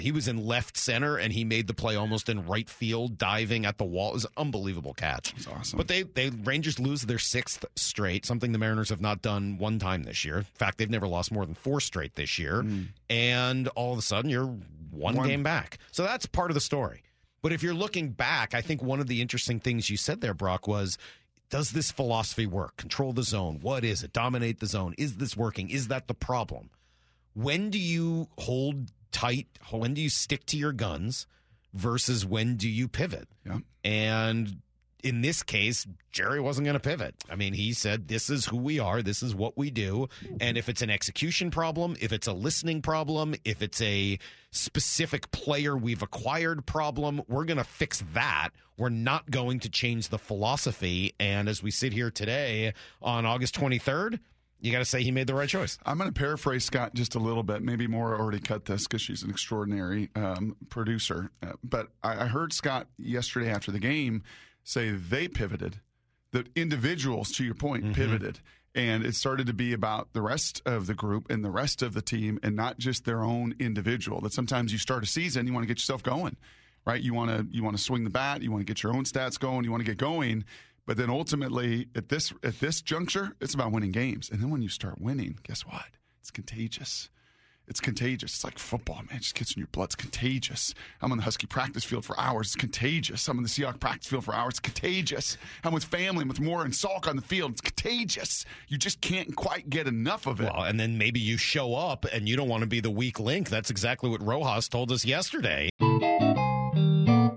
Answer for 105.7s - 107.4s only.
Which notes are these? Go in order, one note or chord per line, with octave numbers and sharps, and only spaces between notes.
A#2 C#3 E4 A4 A5 B5
E4 G#4 D#5 F5 A5
A2 C#4 D#4 F#4 E5
C2 C5 G#5
D#3 G3
A#2 A#3 B3 A4 D5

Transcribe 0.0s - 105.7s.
He was in left center and he made the play almost in right field, diving at the wall. It was an unbelievable catch. That's awesome. But they, they Rangers lose their sixth straight, something the Mariners have not done one time this year. In fact, they've never lost more than four straight this year. Hmm. And all of a sudden, you're one, One. game back. So that's part of the story. But if you're looking back, I think one of the interesting things you said there, Brock, was does this philosophy work? Control the zone. What is it? Dominate the zone. Is this working? Is that the problem? When do you hold tight? When do you stick to your guns versus when do you pivot? Yeah. And in this case, Jerry wasn't going to pivot. I mean, he said, this is who we are. This is what we do. And if it's an execution problem, if it's a listening problem, if it's a specific player we've acquired problem, we're going to fix that. We're not going to change the philosophy. And as we sit here today on August 23rd, you got to say he made the right choice. I'm going to paraphrase Scott just a little bit. Maybe Maura already cut this because she's an extraordinary um, producer. Uh, but I, I heard Scott yesterday after the game say they pivoted. the individuals, to your point, pivoted. And it started to be about the rest of the group and the rest of the team and not just their own individual. That sometimes you start a season, you want to get yourself going, right? You want to you want to swing the bat, you want to get your own stats going, you want to get going. But then ultimately at this at this juncture, it's about winning games. And then when you start winning, guess what? It's contagious. It's contagious. It's like football, man. It just gets in your blood. It's contagious. I'm on the Husky practice field for hours. It's contagious. I'm on the Seahawks practice field for hours. It's contagious. I'm with family, I'm with Moore and Salk on the field. It's contagious. You just can't quite get enough of it. Well, and then maybe you show up and you don't want to be the weak link. That's exactly what Rojas told us yesterday.